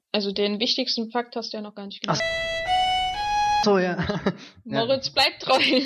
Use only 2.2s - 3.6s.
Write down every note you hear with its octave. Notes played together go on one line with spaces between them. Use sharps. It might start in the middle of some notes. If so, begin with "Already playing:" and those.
Already playing: E5
F#5
G#5